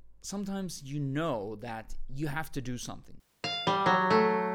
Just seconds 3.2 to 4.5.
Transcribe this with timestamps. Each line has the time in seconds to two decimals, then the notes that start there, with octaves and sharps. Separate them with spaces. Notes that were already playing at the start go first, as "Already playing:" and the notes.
3.44 F5
3.67 G3
3.86 F#3
4.10 A3